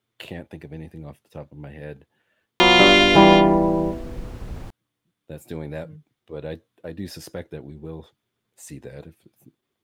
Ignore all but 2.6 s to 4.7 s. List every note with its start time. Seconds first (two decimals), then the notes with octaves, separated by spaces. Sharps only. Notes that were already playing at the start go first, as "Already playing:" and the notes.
Already playing: F#3 B3 F4
2.79 G2
3.15 E3 G3